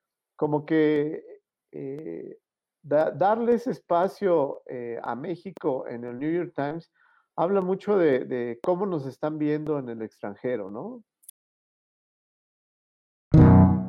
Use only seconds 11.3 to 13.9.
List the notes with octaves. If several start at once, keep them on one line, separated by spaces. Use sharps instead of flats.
F#2 B2 D#3